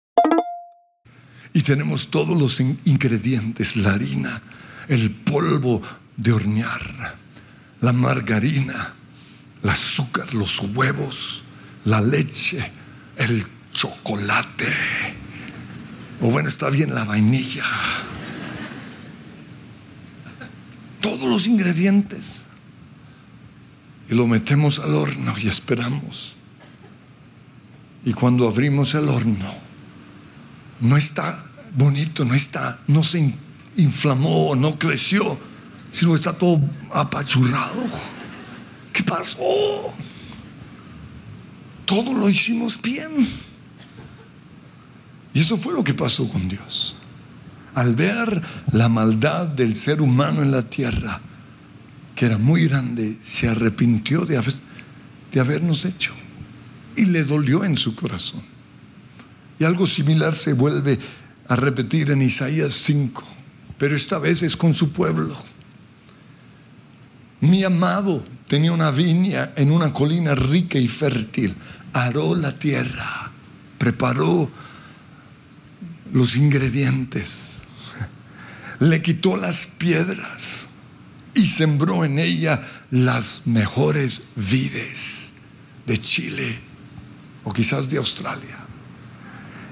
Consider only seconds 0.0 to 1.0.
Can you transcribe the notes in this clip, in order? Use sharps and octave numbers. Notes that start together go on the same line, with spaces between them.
F5
D#4
E4
F5